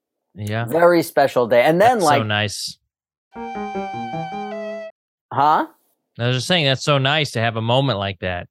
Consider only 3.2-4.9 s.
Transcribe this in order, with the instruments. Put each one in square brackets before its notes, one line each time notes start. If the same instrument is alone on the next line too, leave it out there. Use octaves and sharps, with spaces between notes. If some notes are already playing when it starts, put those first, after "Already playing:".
[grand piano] A#3 [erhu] G5
[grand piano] G#3
G3
A#2
E3
G#3
[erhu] E5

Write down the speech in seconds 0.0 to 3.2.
yeah. very special day. And then That's like, so nice.